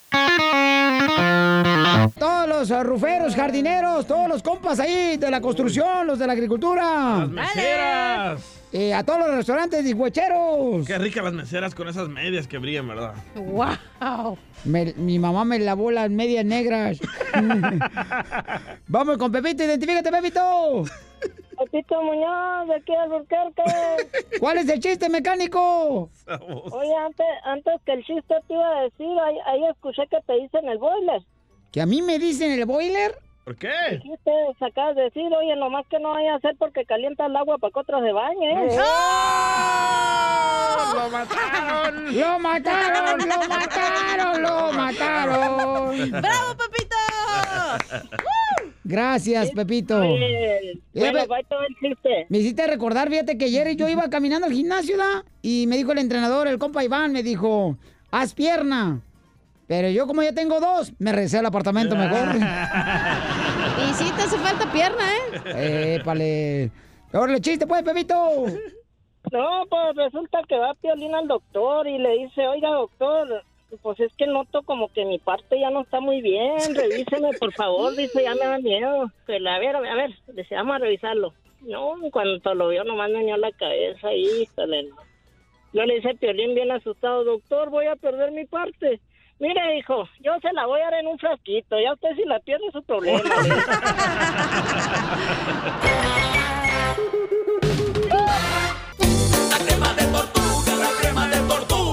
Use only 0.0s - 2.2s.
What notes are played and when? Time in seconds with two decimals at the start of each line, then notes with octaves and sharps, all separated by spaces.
0.14 C#4
0.27 F4
0.39 D#4
0.53 C#4
0.89 C4
0.99 C#4
1.08 D#4
1.18 F3
1.65 F3
1.75 D#3
1.84 F3
1.94 A2